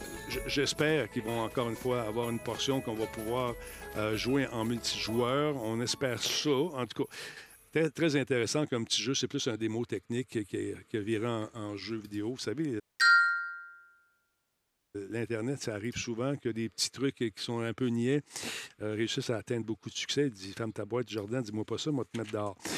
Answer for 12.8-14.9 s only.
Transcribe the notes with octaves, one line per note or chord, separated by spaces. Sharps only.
F6 G6 A#6